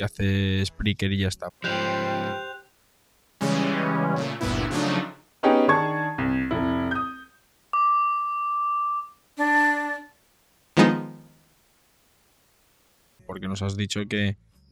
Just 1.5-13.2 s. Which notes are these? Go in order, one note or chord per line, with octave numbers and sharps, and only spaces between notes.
G#2 F3 G3 C5 F#6 G6 F7
C#3 E3 G3 G#3 C#4
A#2 C#3 A3
G1 D2 G2 A#2 B3 E4
C#3 F3 F#3 A3 D4 D#4
B3 C#4 D#4 G4 G#4
D#3 D4 G#4 A5 C#6 G#6
C2
F1 E4
D#6 G6
D6
D4
D#3 F3 G#3 B3 D#4 G#4